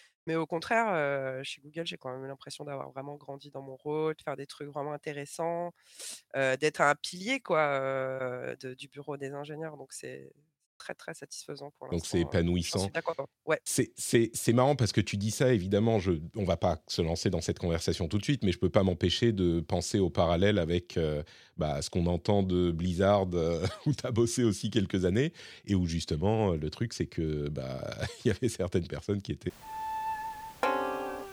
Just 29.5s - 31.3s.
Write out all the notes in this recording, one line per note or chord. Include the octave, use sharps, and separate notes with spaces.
A5
D3 C4 C#4 G4